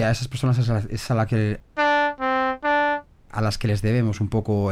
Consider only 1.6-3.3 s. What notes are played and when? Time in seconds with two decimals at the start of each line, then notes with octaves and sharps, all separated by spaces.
1.78 D4
2.20 C4
2.64 D4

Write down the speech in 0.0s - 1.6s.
a esas personas es a, la que,